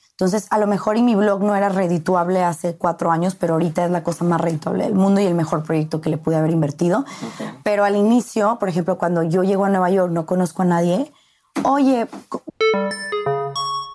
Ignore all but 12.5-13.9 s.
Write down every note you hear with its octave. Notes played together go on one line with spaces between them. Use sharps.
A4
G3
A6
G#4
C#3
C#6